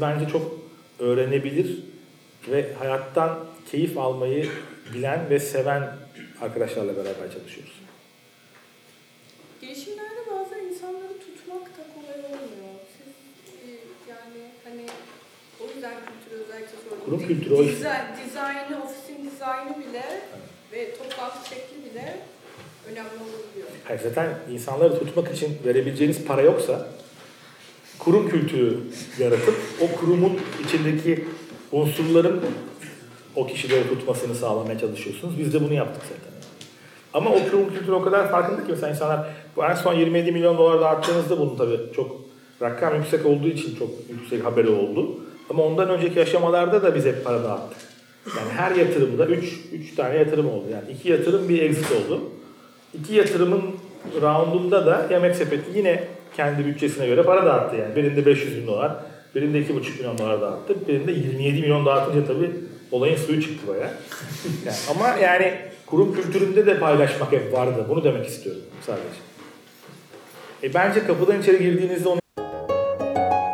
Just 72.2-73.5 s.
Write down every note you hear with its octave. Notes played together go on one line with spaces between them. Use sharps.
D#2 G#4
D#2
F#2 C#5
F#2
C#4 D#5
F#2 F#5
F#3 G#5